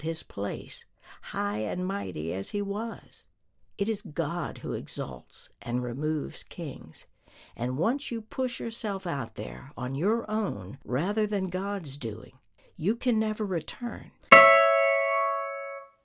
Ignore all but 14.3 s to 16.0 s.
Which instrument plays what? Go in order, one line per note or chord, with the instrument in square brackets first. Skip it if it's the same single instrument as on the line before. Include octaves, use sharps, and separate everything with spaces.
[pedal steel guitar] C#5 E5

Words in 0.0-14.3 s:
his place, high and mighty as he was. It is God who exalts and removes kings. And once you push yourself out there on your own rather than God's doing, you can never return.